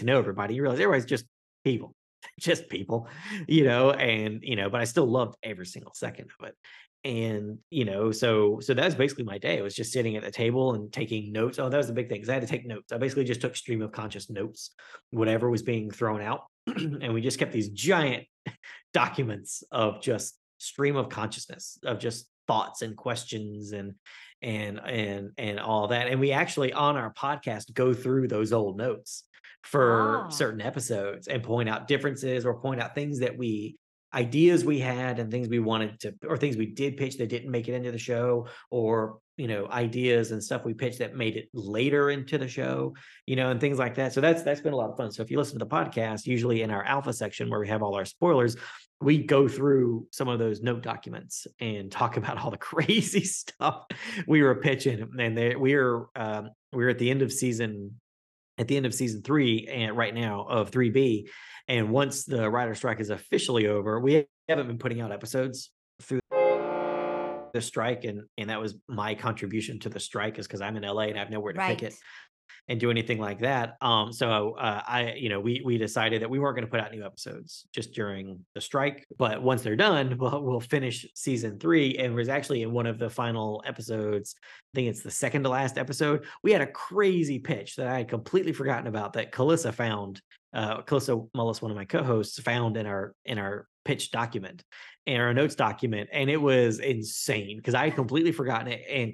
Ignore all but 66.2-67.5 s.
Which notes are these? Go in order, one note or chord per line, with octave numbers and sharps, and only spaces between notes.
D#2 D3 F3 G#4 C5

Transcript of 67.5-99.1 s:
the strike. And and that was my contribution to the strike is because i'm in la and i have nowhere to right. pick it and do anything like that. Um, so uh, I, you know, we we decided that we weren't going to put out new episodes just during the strike, but once they're done, we'll we'll finish season three. And was actually in one of the final episodes. I think it's the second to last episode. We had a crazy pitch that I had completely forgotten about that Calissa found. Uh, Calissa Mullis, one of my co-hosts, found in our in our pitch document in our notes document, and it was insane because I had completely forgotten it, and